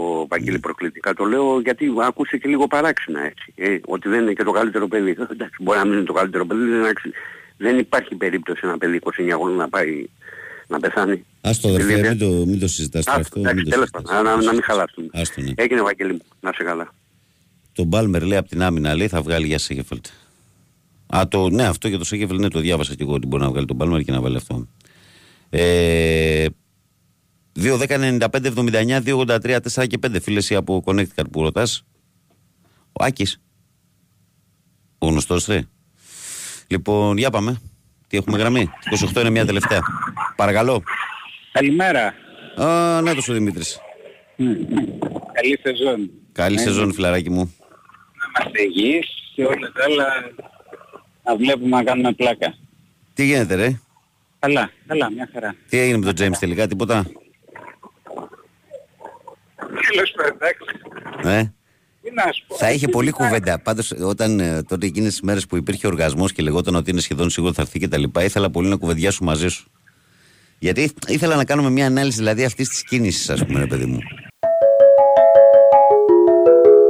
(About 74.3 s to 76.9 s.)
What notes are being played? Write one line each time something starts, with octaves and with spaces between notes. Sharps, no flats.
E5
C#5
C#5
G#5
E5
C#5
C#5
G#5
G#4
F4
E5
B4
G#4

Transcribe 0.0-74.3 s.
Παγγέλη προκλητικά, το λέω γιατί άκουσε και λίγο παράξενα έτσι. Ε, ότι δεν είναι και το καλύτερο παιδί. Ε, Εντάξει, μπορεί να μην είναι το καλύτερο παιδί, δεν, αξι- δεν υπάρχει περίπτωση ένα παιδί 29 χρόνων να πάει να πεθάνει. Ας το αδερφέ, Δηλαδή, μην το, μην το συζητάς τώρα Α, αυτό. εντάξει, μην το τέλος συζητάς. πάντων, να, να μην χαλάσουμε. Άστο, ναι. Έγινε Βαγγέλη μου, να είσαι καλά. Το Μπάλμερ λέει από την άμυνα λέει θα βγάλει για Σέγεφελτ. Α, το, ναι, αυτό για το Σέγεφελτ ναι, το διάβασα και εγώ ότι μπορεί να βγάλει τον Μπάλμερ και να βάλει αυτό. Ε, 2, 10, 95, 79, 2, 83, 4 και 5 φίλες εσύ από Connecticut που ρωτάς. Ο Άκης. Ο γνωστός, ρε. Λοιπόν, για πάμε. Τι έχουμε γραμμή; 28 είναι μια τελευταία. Παρακαλώ. Καλημέρα. Α, να το ο Δημήτρης. Καλή σεζόν. Καλή Ναι. σεζόν, φιλαράκι μου. Να είμαστε υγιείς και όλα τα άλλα να βλέπουμε να κάνουμε πλάκα. Τι γίνεται, ρε; Καλά, καλά, μια χαρά. Τι έγινε με τον James τελικά, τίποτα; Τέλος πάντων, εντάξει. Ε; Τι να σου πω. Θα είχε Τι πολλή να- κουβέντα. Πάντως, όταν ε, τότε εκείνες τις μέρες που υπήρχε οργασμός και λεγόταν ότι είναι σχεδόν σίγουρο θα έρθει και τα λοιπά, ήθελα πολύ να κουβεντιάσω μαζί σου. Γιατί ήθελα να κάνουμε μια ανάλυση δηλαδή αυτής της κίνησης, ας πούμε, ρε παιδί μου.